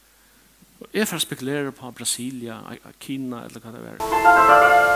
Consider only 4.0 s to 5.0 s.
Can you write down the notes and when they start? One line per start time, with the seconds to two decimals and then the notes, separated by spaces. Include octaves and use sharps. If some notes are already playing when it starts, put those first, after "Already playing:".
Already playing: A3 E4
4.12 A5 C6
4.24 F5 A5
4.36 C5 E5
4.48 D5 F5
4.61 D5 F5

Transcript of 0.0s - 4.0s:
Og jeg får spekulere på Brasilia, Kina, eller hva det er.